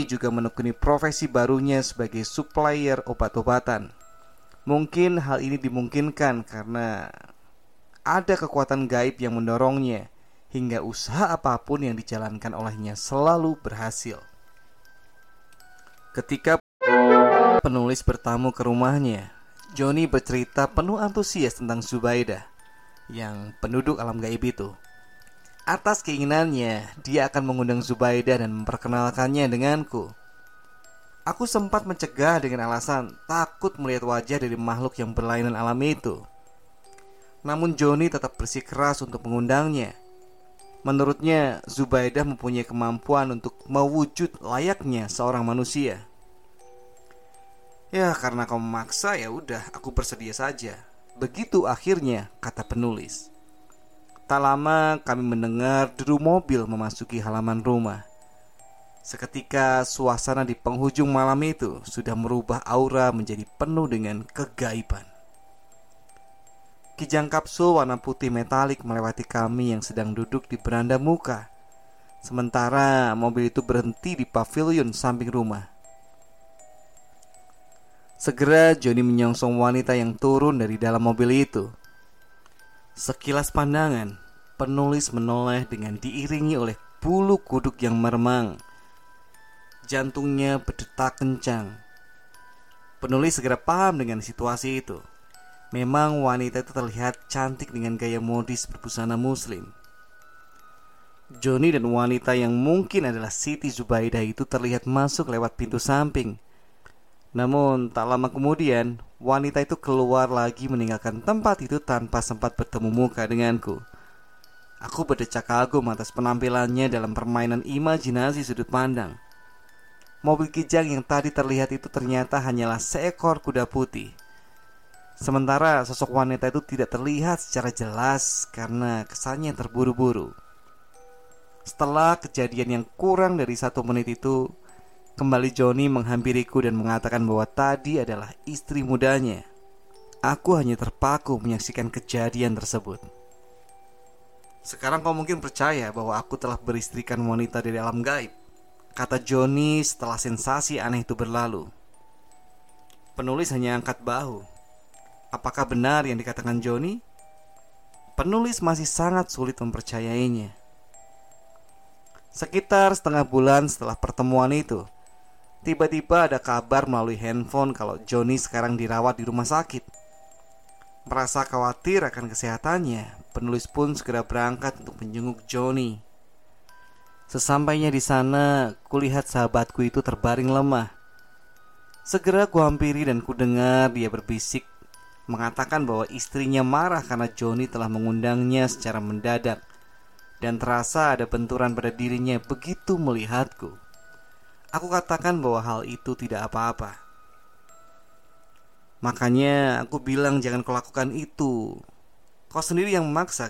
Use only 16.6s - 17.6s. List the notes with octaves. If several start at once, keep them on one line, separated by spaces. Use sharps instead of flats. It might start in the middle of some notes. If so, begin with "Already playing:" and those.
C5
B2 B4
A4
F#3 A#3 G4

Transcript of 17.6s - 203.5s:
penulis bertamu ke rumahnya, Joni bercerita penuh antusias tentang Zubaidah yang penduduk alam gaib itu. Atas keinginannya, dia akan mengundang Zubaidah dan memperkenalkannya denganku. Aku sempat mencegah dengan alasan takut melihat wajah dari makhluk yang berlainan alam itu. Namun Joni tetap bersikeras untuk mengundangnya. Menurutnya, Zubaidah mempunyai kemampuan untuk mewujud layaknya seorang manusia. Ya, karena kau memaksa ya udah, aku bersedia saja. Begitu akhirnya kata penulis. Tak lama kami mendengar deru mobil memasuki halaman rumah. Seketika suasana di penghujung malam itu sudah merubah aura menjadi penuh dengan kegaiban. Kijang kapsul warna putih metalik melewati kami yang sedang duduk di beranda muka. Sementara mobil itu berhenti di pavilion samping rumah. Segera Joni menyongsong wanita yang turun dari dalam mobil itu. Sekilas pandangan, penulis menoleh dengan diiringi oleh bulu kuduk yang meremang. Jantungnya berdetak kencang. Penulis segera paham dengan situasi itu. Memang wanita itu terlihat cantik dengan gaya modis berbusana muslim. Joni dan wanita yang mungkin adalah Siti Zubaidah itu terlihat masuk lewat pintu samping namun tak lama kemudian wanita itu keluar lagi meninggalkan tempat itu tanpa sempat bertemu muka denganku. Aku berdecak kagum atas penampilannya dalam permainan imajinasi sudut pandang. Mobil kijang yang tadi terlihat itu ternyata hanyalah seekor kuda putih. Sementara sosok wanita itu tidak terlihat secara jelas karena kesannya terburu-buru. Setelah kejadian yang kurang dari satu menit itu, Kembali Johnny menghampiriku dan mengatakan bahwa tadi adalah istri mudanya. Aku hanya terpaku menyaksikan kejadian tersebut. Sekarang kau mungkin percaya bahwa aku telah beristrikan wanita dari alam gaib, kata Johnny setelah sensasi aneh itu berlalu. Penulis hanya angkat bahu. Apakah benar yang dikatakan Johnny? Penulis masih sangat sulit mempercayainya. Sekitar setengah bulan setelah pertemuan itu, Tiba-tiba ada kabar melalui handphone kalau Joni sekarang dirawat di rumah sakit. Merasa khawatir akan kesehatannya, penulis pun segera berangkat untuk menjenguk Joni. Sesampainya di sana, kulihat sahabatku itu terbaring lemah. Segera kuhampiri dan kudengar dia berbisik mengatakan bahwa istrinya marah karena Joni telah mengundangnya secara mendadak dan terasa ada benturan pada dirinya begitu melihatku. Aku katakan bahwa hal itu tidak apa-apa. Makanya aku bilang jangan kau lakukan itu. Kau sendiri yang memaksa